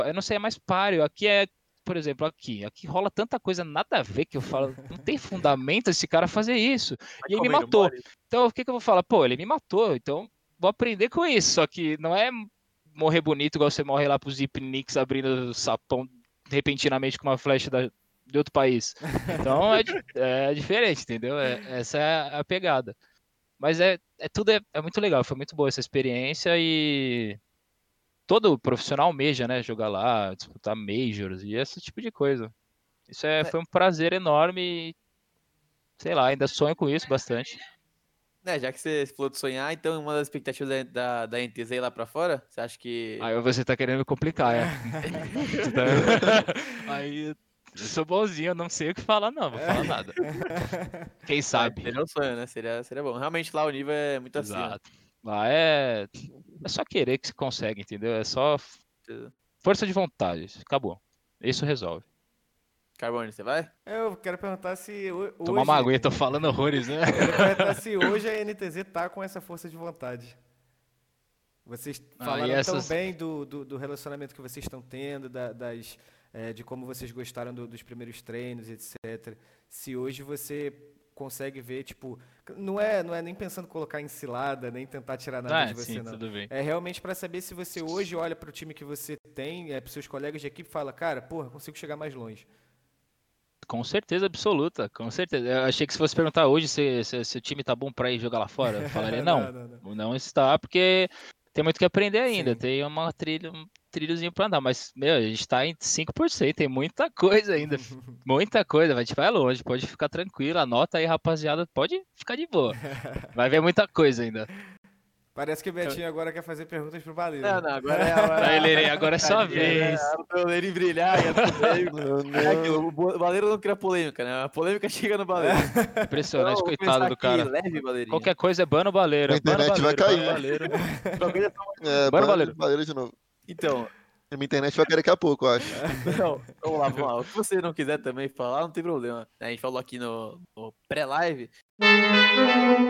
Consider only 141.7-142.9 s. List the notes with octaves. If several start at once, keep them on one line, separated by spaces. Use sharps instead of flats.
G#3 A4
G#3
B4
C4
B3 A4
B3